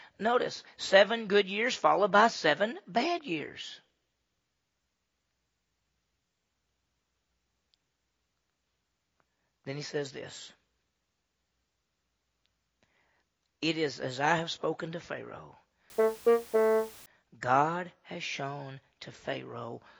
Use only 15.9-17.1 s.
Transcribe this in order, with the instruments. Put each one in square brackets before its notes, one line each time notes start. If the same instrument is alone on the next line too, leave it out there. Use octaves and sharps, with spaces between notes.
[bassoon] A3
A#3
A3